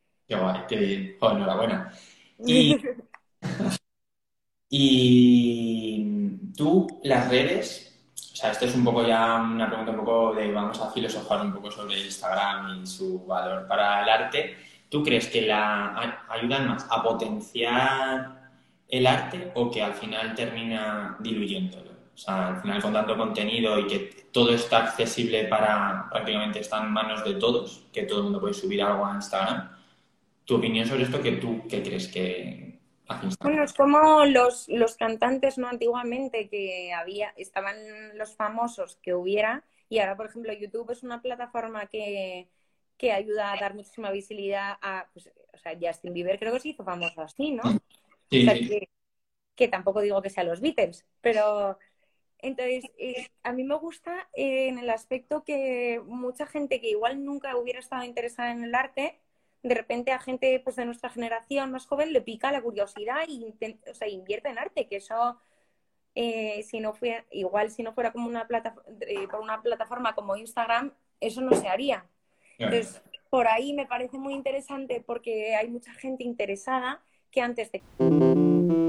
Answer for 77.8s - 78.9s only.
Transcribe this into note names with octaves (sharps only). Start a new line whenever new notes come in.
C3 E3
D3
C3
D3 F3
E3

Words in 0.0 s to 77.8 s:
Qué guay, qué bien. Jo, enhorabuena. Y, y tú, las redes, o sea, esto es un poco ya una pregunta un poco de, vamos a filosofar un poco sobre Instagram y su valor para el arte. ¿Tú crees que la ayudan más a potenciar el arte o que al final termina diluyéndolo? O sea, al final con tanto contenido y que todo está accesible para, prácticamente está en manos de todos, que todo el mundo puede subir algo a Instagram. ¿Tu opinión sobre esto que tú qué crees que? Bueno, es como los, los cantantes, ¿no? Antiguamente que había, estaban los famosos que hubiera, y ahora, por ejemplo, YouTube es una plataforma que, que ayuda a dar muchísima visibilidad a, pues, o sea, Justin Bieber creo que se hizo famoso así, ¿no? Sí, O sea, que, que tampoco digo que sean los Beatles, pero entonces eh, a mí me gusta eh, en el aspecto que mucha gente que igual nunca hubiera estado interesada en el arte, de repente a gente pues de nuestra generación más joven le pica la curiosidad e o sea, invierte en arte, que eso eh, si no fuera, igual si no fuera como una plata, por una plataforma como Instagram, eso no se haría. Entonces, por ahí me parece muy interesante porque hay mucha gente interesada que antes te